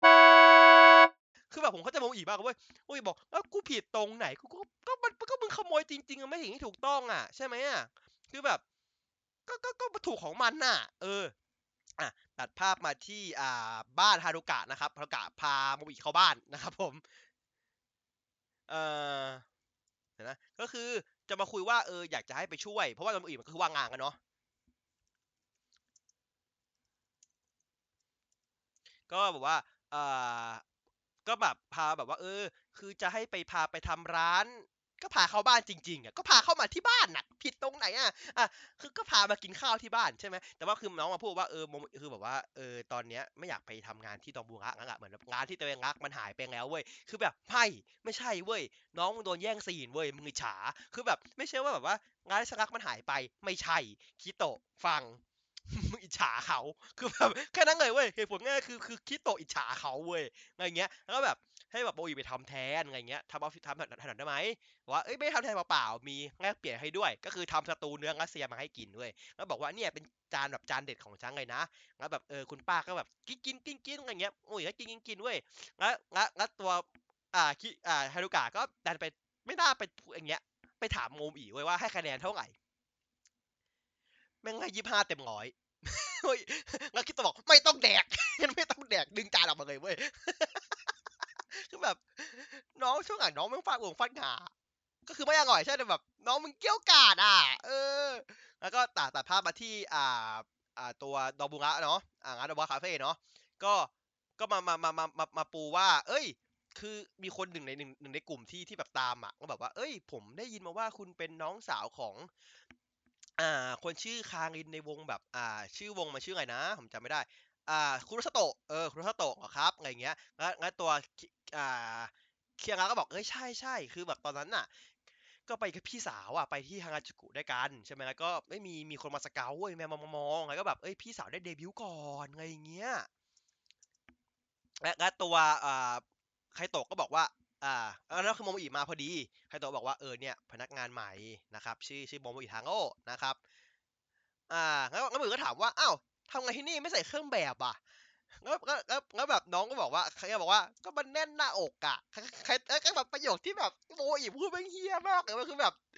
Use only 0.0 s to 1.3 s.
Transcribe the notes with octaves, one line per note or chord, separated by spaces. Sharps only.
E4 C#5 F#5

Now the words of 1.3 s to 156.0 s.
คือแบบผมเข้าใจมุยมากเว้ยมุยบอกแล้วกูผิดตรงไหนกูก็ก็มันก็มึงขโมยจริงๆอะไม่เห็นที่ถูกต้องอะ ใช่ไหมอะคือแบบก็ก็ก็ถูกของมันน่ะ เอออะตัดภาพมาที่อ่าบ้านฮารุกะนะครับฮารุกะพาโมบิเข้าบ้านนะครับผมเอ่อเห็นะก็คือจะมาคุยว่าเอออยากจะให้ไปช่วย เพราะว่าตอนอื่นมันก็คือว่างงานกันเนาะก็แบบว่าเอ่อก็แบบพาแบบว่า เออคือจะให้ไปพาไปทำร้านก็พาเข้าบ้านจริงๆอะก็พาเข้ามาที่บ้านน่ะผิดตรงไหนอะอะคือก็พามากินข้าวที่บ้านใช่ไหมแต่ว่าคือน้องมาพูดว่าเออคือแบบว่าเออตอนเนี้ยไม่อยากไปทำงานที่ตองบูระงั้นอะเหมือนงานที่ตัวเองรักมันหายไปแล้วเว้ยคือแบบไม่ไม่ใช่เว้ยน้องมึงโดนแย่งซีนเว้ยมึงอิจฉาคือแบบไม่ใช่ว่าแบบว่างานที่ฉันรักมันหายไปไม่ใช่คิโตะฟังมึงอิจฉาเขาคือแบบแค่นั้นเลยเว้ยเหตุผลง่ายคือคือคิโตะอิจฉาเขาเว้ยอะไรเงี้ย แล้วก็แบบให้แบบโบอีไปทำแทนอะไรเงี้ยทำออฟฟิศทำถนนได้ไหมว่าเอ้ยไม่ทำแทนเปล่าๆมีแลกเปลี่ยนให้ด้วย ก็คือทำสตูเนื้อรัสเซียมาให้กินด้วย แล้วบอกว่าเนี่ยเป็นจานแบบจานเด็ดของฉันเลยนะแล้วแบบเออคุณป้าก็แบบกินกินกินกินอะไรเงี้ย โอ้ยกินกินกินเว้ยแล้วแล้วแล้วตัวอ่าคิอ่าฮารุกะก็ดันไปไม่น่าไปอย่างเงี้ยไปถามโมมอีเว้ยว่าให้คะแนนเท่าไหร่แม่งให้ยี่ห้าเต็มร้อยเฮ้ยแล้วคิดตัวบอกไม่ต้องแดกไม่ต้องแดกดึงจานออกมาเลยเว้ยคือแบบน้องช่วงหลังน้องมึงฟาดวงฟาดงาก็คือไม่อร่อยใช่แต่แบบ น้องมึงเกี้ยวกาดอะ เออแล้วก็ตัดตัดภาพมาที่อ่าอ่าตัวดอบุระเนาะอ่างานดอบุระคาเฟ่เนาะก็ก็มามามามามามาปูว่า เอ้ยคือมีคนหนึ่งในหนึ่งหนึ่งในกลุ่มที่ที่แบบตามอะก็แบบว่า เอ้ย ผมได้ยินมาว่าคุณเป็นน้องสาวของอ่าคนชื่อคารินในวงแบบ อ่าชื่อวงมันชื่ออะไรนะ ผมจำไม่ได้อ่าคุรุสโตะ เออ คุรุสโตะเหรอครับ อะไรเงี้ยแล้วแล้วตัวอ่าเคียงาก็บอก เอ้ย ใช่ๆคือแบบตอนนั้นน่ะ ก็ไปกับพี่สาวอะไปที่ฮางาจูกุด้วยกันใช่ไหมแล้วก็ไม่มี มีคนมา scout เว้ยมามามองแล้วก็แบบ เอ้ย พี่สาวได้เดบิวต์ก่อนอะไรอย่างเงี้ย และและตัว อ่าไคโตะก็บอกว่าอ่าแล้วคือโมโมอิมาพอดีไคโตะบอกว่าเออเนี่ยพนักงานใหม่นะครับชื่อชื่อโมโมอิทางโง่นะครับอ่าแล้วแล้วมือก็ถามว่าอ้าวทำไงที่นี่ไม่ใส่เครื่องแบบอะแล้วแล้วแล้วแบบน้องก็บอกว่าใครก็บอกว่าก็มันแน่นหน้าอกอะใครใครแล้วก็แบบประโยคที่แบบโมโมอิพูดแม่งเฮี้ยมากเลยมันคือแบบ